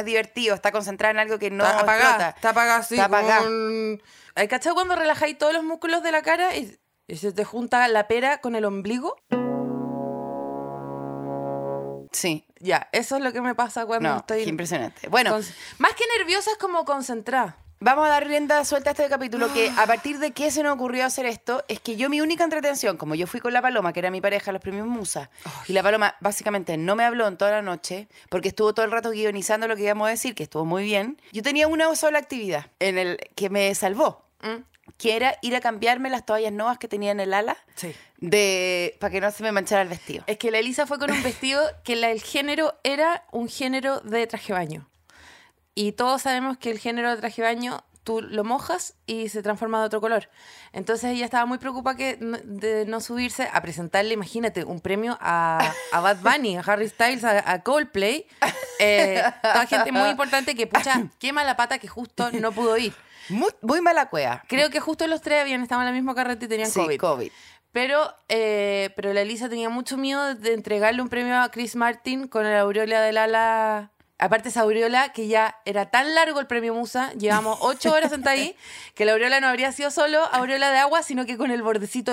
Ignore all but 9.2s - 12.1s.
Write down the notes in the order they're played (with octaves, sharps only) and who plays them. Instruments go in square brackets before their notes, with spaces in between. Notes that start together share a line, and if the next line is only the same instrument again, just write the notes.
[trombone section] C#2 C#3 [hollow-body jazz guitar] B3